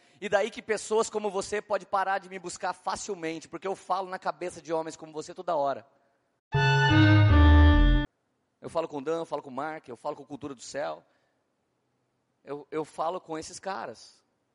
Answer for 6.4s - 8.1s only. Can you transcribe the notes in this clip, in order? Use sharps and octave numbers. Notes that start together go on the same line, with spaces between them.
C#3 A5 F#6
G#2 D#4
D#2 D4
F1